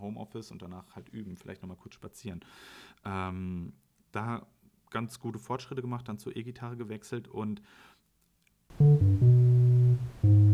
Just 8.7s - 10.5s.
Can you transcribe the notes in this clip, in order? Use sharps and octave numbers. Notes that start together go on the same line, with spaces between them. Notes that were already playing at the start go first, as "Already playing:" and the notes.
D3
G2
B2
G#2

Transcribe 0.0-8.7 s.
Homeoffice und danach halt üben, vielleicht nochmal kurz spazieren. Ähm, da ganz gute Fortschritte gemacht, dann zur E-Gitarre gewechselt und